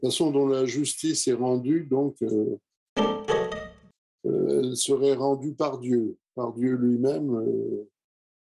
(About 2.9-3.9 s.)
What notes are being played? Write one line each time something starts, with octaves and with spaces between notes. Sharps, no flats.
G#3 C4 D4 D#4 G4 A4
F#4 G#4 A4 B4 C#5 D#5
D#5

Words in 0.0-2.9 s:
La façon dont la justice est rendue, donc, euh,